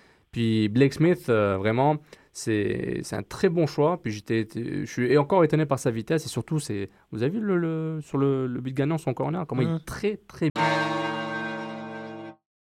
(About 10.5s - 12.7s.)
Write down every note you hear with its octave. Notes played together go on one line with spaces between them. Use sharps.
A2 D#3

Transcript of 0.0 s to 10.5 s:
Puis Blake Smith, euh, vraiment, c'est c'est un très bon choix. Puis j'étais, été- je suis encore étonné par sa vitesse et surtout, c'est, vous avez vu le, le- sur le, le but gagnant son corner, comment il est très très